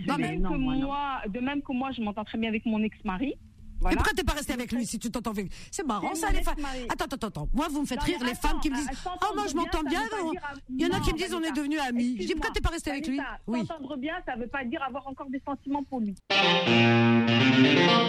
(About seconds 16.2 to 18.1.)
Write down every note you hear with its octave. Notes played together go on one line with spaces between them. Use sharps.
G3
F3
A#2
A#2
C3
C3
D3
F3
A#3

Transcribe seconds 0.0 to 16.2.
De Non, mais- même, non, que moi, non. moi, de même que moi, je m'entends très bien avec mon ex-mari. Mais Voilà. pourquoi t'es pas resté avec lui si tu t'entends avec C'est marrant C'est ça, les femmes. Attends, attends, attends. Moi, vous me faites Non, rire, les femmes qui me disent Oh, moi, je m'entends bien, pas Il y en a qui me disent On est devenus amis. Je dis Pourquoi t'es pas resté avec lui Oui. S'entendre bien, ça veut pas dire avoir encore des sentiments pour lui.